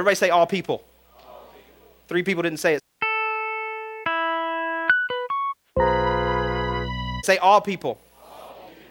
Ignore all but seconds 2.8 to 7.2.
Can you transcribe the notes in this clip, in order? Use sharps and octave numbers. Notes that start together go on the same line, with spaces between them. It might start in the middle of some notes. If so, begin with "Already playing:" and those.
A4
E4
F#6
B4
C#6
B1 F4 G#4 B4 C5 A#5 B5